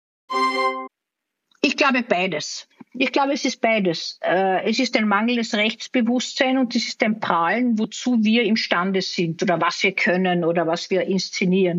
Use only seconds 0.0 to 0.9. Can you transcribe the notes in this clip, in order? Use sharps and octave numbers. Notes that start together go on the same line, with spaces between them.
C4 G4 C6